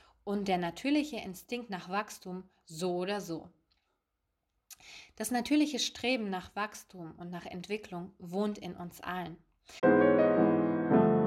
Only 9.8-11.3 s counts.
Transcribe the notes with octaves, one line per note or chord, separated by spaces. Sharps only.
G#2 E3 G#3 B3 C5
C#5
D#5
G#2 E3 G#3 B3
G2 D3 F3 A3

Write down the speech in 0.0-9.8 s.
Und der natürliche Instinkt nach Wachstum so oder so. Das natürliche Streben nach Wachstum und nach Entwicklung wohnt in uns allen.